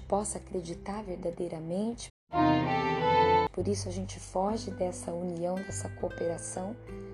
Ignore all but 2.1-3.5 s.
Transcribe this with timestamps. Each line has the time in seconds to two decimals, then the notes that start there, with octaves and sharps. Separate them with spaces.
2.34 E2 C3 D#3 D#4 F4
2.68 G4 A4
3.02 F2 D3 F3 A4 B4